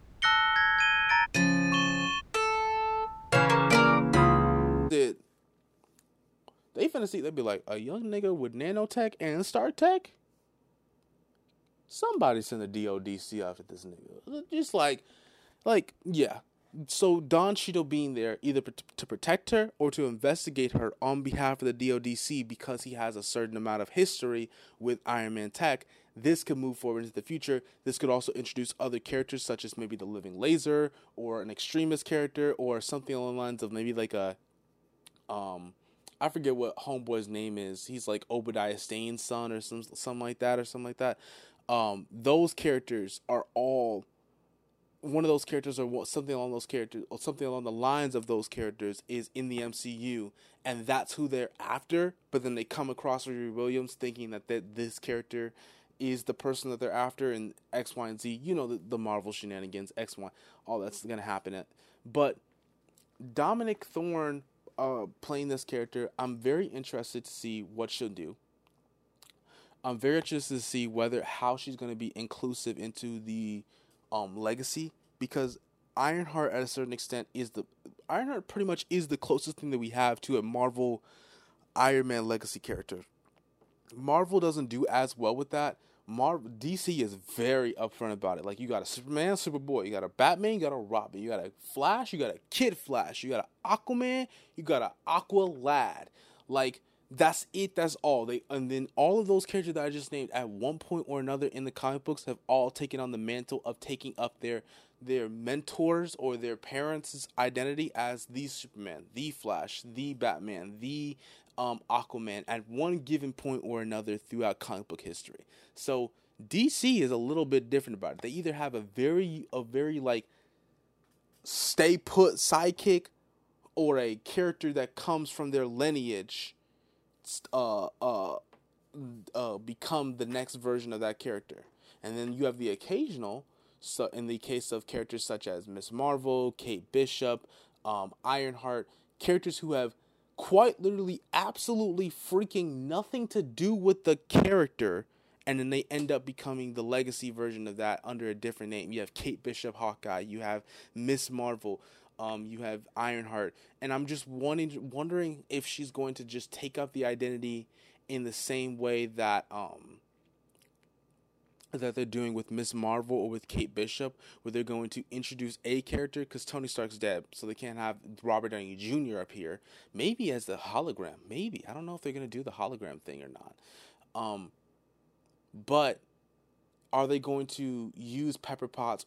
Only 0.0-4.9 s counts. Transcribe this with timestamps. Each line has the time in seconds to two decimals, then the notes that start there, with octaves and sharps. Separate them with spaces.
0.22 A5 E6 F#6 A#6 C#7 G7
0.56 G#6 A#6
0.78 G#6 D#7 G7
1.09 A#5 A6 D7
1.34 C#3 F3 A6 D#7
1.72 C#6 E7 G7
2.34 A4
3.32 C#3 E3 C#5 F5
3.50 A#3
3.70 A#3 A#4 B4 D5
4.13 C#2 F4 B5 D#6